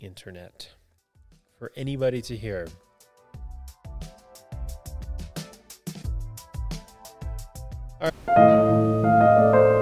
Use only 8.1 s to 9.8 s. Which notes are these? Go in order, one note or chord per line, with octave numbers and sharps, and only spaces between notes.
F5
A2 D#5
A2
A2 F5
D#5
A3 D5
C5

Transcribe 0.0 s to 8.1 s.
internet for anybody to hear. All